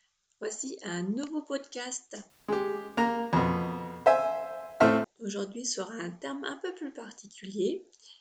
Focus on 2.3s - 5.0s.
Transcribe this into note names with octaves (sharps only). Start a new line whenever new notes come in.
G#3 G4
A#3 A#5
F2 B2
C5 E5 G#5
A2 A3 C4 E5 F6